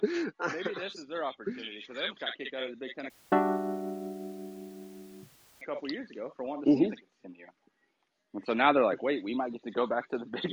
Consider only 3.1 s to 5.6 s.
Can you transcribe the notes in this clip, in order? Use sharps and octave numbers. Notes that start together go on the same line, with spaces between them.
G3 D4 F#4 E5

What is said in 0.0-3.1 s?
Maybe this is their opportunity because they got kicked out of the Big Ten a